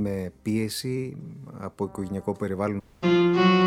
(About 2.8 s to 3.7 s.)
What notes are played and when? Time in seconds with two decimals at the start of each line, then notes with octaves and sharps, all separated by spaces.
3.03 F3 F4
3.35 F#3 F#4